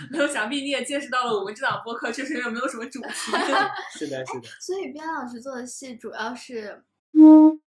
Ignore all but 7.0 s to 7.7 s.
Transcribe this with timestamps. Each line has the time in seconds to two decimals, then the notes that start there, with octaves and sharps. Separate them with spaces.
7.15 D#4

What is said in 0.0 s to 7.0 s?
没有，想必你也见识到了我们这档播客确实也没有什么主题。是的，是的。所以边老师做的戏主要是，